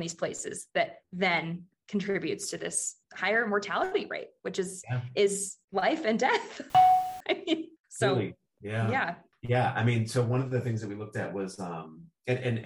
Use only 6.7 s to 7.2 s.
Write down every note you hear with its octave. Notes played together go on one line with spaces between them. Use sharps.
F#5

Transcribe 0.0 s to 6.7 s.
these places that then contributes to this higher mortality rate, which is yeah. is life and death.